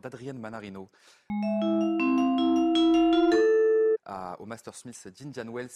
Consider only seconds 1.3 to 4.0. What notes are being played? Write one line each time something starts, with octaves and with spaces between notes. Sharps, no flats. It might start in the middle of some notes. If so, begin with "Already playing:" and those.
Already playing: G#3
E5
E4
F5
C4
F5
E4
F5
E4
F5
F4
A4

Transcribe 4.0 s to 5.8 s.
au Master Smith d'Indian Wells.